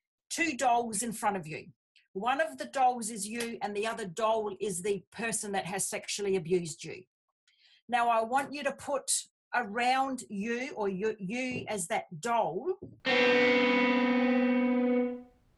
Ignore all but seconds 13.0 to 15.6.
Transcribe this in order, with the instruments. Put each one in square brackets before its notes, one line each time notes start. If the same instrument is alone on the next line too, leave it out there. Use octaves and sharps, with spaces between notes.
[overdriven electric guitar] B3 C4